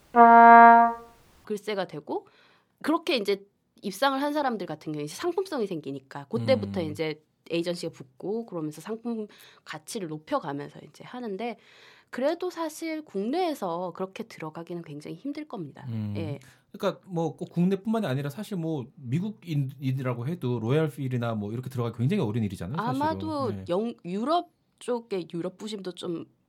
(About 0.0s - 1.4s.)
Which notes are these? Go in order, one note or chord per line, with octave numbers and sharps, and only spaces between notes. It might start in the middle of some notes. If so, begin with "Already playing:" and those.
A#3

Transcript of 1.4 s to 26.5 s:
글쎄가 되고 그렇게 이제 입상을 한 사람들 같은 경우에 이제 상품성이 생기니까 그때부터 음. 이제 에이전시가 붙고 그러면서 상품 가치를 높여가면서 이제 하는데 그래도 사실 국내에서 그렇게 들어가기는 굉장히 힘들 겁니다. 음. 예. 그러니까 뭐 꼭 국내뿐만이 아니라 사실 뭐 미국인이라고 해도 로얄 필이나 뭐 이렇게 들어가기 굉장히 어려운 일이잖아요. 사실은. 아마도 네. 영 유럽 쪽의 유럽 부심도 좀